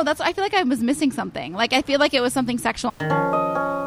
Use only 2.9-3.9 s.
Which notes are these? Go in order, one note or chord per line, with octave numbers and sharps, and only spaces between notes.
D#3
F3 C#4
D#5
C#4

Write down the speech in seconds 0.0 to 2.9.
That's I feel like I was missing something. Like I feel like it was something sexual.